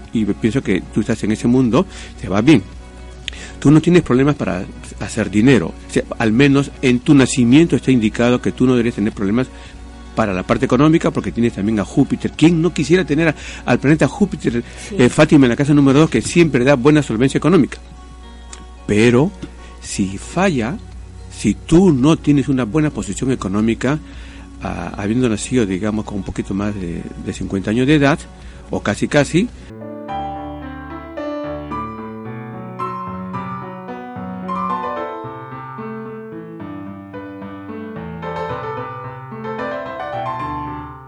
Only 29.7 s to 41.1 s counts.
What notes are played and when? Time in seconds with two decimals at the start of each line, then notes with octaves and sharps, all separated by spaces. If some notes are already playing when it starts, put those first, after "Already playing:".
Already playing: A2
29.81 D4
30.08 D2 G5 B5
30.36 D2
30.62 C4
30.90 E4
31.17 D4
31.44 D2
31.70 A2 B5 D6
31.98 A2
32.25 B2
32.53 F#3
32.79 F#3 C6 E6
33.07 F#2
33.33 C3 B5 D6
33.62 F#3
33.88 B3
34.16 F#2
34.43 F#3
34.48 C6
34.55 B5 D6
34.70 B3 A5 C6
34.83 B4 D5
34.96 E4 A4 C5
35.24 C3
35.51 C3
35.78 A3
36.05 A3
36.32 E3
36.60 G2
36.86 G2
37.13 G2 B4
37.42 G2
37.68 A3
37.96 E2
38.22 G3 A4 C5
38.36 A4 C5
38.49 C3 B4
38.63 A4
38.77 C3 B4
39.04 C3
39.31 A3
39.44 A4 C5
39.58 C4 B4 D5
39.71 C5 E5
39.85 C2 C5 E5
40.00 D5 F#5
40.12 B2 E5 G5
40.26 A5 C6
40.39 D2 A5 C6
40.66 C3